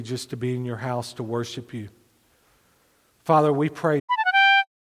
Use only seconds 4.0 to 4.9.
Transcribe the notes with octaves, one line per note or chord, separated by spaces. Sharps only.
B5
A5
F#5
G5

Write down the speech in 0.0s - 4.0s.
just to be in your house to worship you. Father, we pray